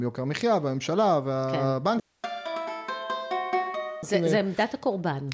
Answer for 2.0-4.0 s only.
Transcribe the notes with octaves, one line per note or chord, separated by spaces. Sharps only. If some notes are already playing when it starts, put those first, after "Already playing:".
D5 F5
E4
E5
A4
C5
C5
F#4
F#4
D#5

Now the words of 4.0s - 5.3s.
זה, זה עמדת הקורבן.